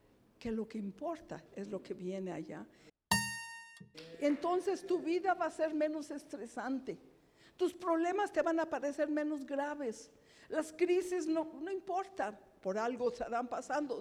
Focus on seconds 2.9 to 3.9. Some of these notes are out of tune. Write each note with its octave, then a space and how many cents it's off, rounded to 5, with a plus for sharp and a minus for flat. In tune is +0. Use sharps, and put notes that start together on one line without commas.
A#5 -20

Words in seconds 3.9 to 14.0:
Entonces tu vida va a ser menos estresante, tus problemas te van a parecer menos graves, las crisis no, no importan por algo estarán pasando.